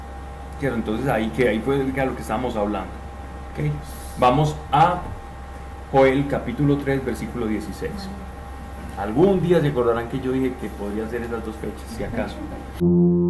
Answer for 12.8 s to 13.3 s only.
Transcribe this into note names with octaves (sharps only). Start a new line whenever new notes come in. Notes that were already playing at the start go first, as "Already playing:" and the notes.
Already playing: F2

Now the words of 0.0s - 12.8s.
Entonces ahí que ahí fue lo que estábamos hablando. ¿Okay? Vamos a Joel capítulo 3 versículo 16. Algún día se acordarán que yo dije que podría ser esas dos fechas, si acaso.